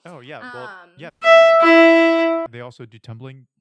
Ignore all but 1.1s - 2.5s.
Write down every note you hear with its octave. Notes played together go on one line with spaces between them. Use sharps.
E5
E4